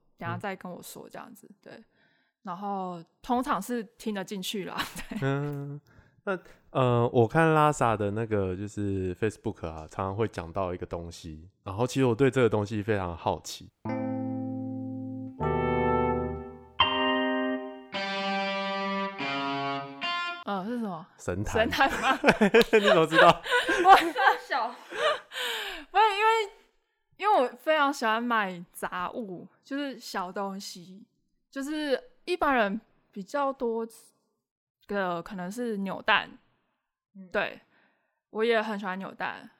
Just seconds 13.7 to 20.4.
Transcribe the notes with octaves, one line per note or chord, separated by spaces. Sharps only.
A2 C4
D#2 B2 G4 A4
C4 G4 D#5 A#5 C6
G3 G4
C#3
F4